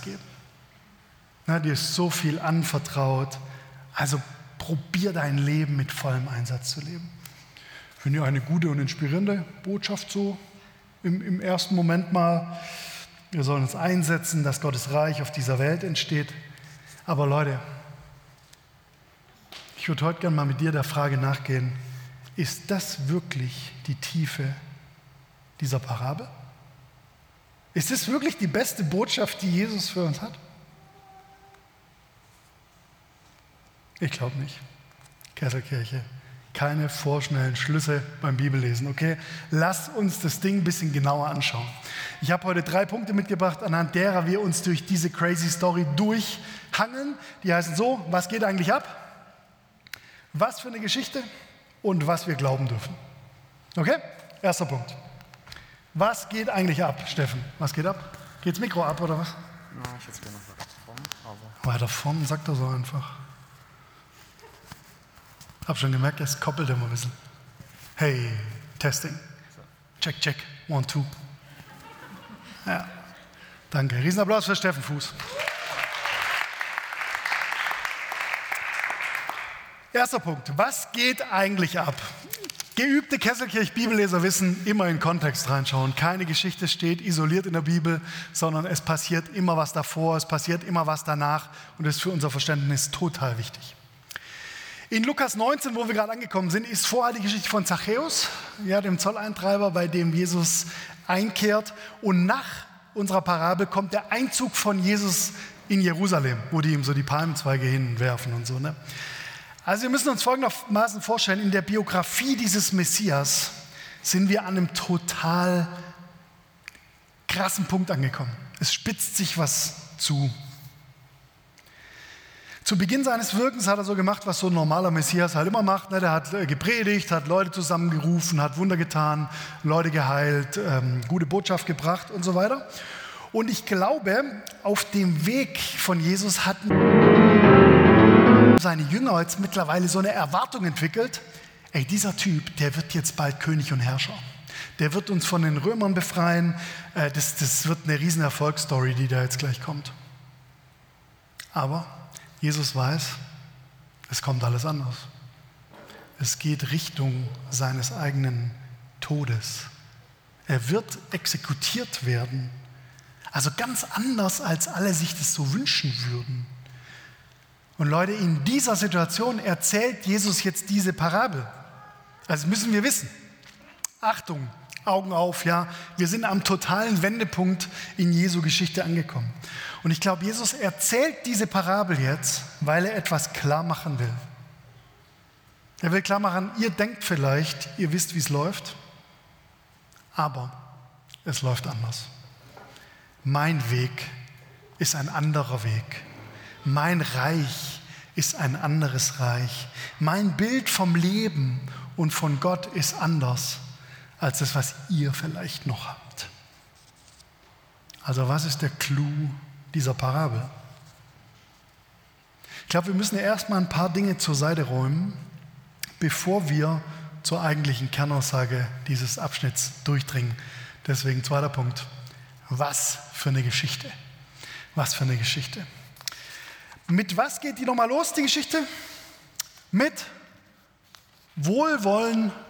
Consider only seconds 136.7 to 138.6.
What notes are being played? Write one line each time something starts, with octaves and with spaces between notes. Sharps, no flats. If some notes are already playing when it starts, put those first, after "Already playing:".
Already playing: G2 D#3 F#3
A#3
G#3
A3
G#2 F3 G#3
A3
G#3
F2 C3 D#3 F#3
A2 F#3 G#3
A3
A#3
A2 F#3 B3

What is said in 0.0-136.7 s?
geben. Na, dir ist so viel anvertraut, also probier dein Leben mit vollem Einsatz zu leben. Finde ich eine gute und inspirierende Botschaft so im, im ersten Moment mal. Wir sollen uns einsetzen, dass Gottes Reich auf dieser Welt entsteht. Aber Leute, ich würde heute gerne mal mit dir der Frage nachgehen, ist das wirklich die Tiefe dieser Parabel? Ist es wirklich die beste Botschaft, die Jesus für uns hat? Ich glaube nicht. Kesselkirche keine vorschnellen Schlüsse beim Bibellesen, okay? Lass uns das Ding ein bisschen genauer anschauen. Ich habe heute drei Punkte mitgebracht, anhand derer wir uns durch diese crazy Story durchhangeln. Die heißen so, was geht eigentlich ab? Was für eine Geschichte und was wir glauben dürfen. Okay? Erster Punkt. Was geht eigentlich ab, Steffen? Was geht ab? Geht's Mikro ab oder was? Na, ich jetzt gerne noch weiter vorn. Aber weiter vorn, sagt er so einfach. Hab schon gemerkt, es koppelt immer ein bisschen. Hey, Testing. Check, check. One, two. Ja. Danke. Riesenapplaus für Steffen Fuß. Erster Punkt. Was geht eigentlich ab? Geübte Kesselkirch-Bibelleser wissen, immer in Kontext reinschauen. Keine Geschichte steht isoliert in der Bibel, sondern es passiert immer was davor, es passiert immer was danach und ist für unser Verständnis total wichtig. In Lukas 19, wo wir gerade angekommen sind, ist vorher die Geschichte von Zachäus, ja, dem Zolleintreiber, bei dem Jesus einkehrt. Und nach unserer Parabel kommt der Einzug von Jesus in Jerusalem, wo die ihm so die Palmenzweige hinwerfen und so. Ne? Also wir müssen uns folgendermaßen vorstellen, in der Biografie dieses Messias sind wir an einem total krassen Punkt angekommen. Es spitzt sich was zu. Zu Beginn seines Wirkens hat er so gemacht, was so ein normaler Messias halt immer macht. Ne? Der hat äh, gepredigt, hat Leute zusammengerufen, hat Wunder getan, Leute geheilt, ähm, gute Botschaft gebracht und so weiter. Und ich glaube, auf dem Weg von Jesus hatten